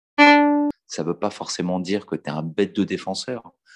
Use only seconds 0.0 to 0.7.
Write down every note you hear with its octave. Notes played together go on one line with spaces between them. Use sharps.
D4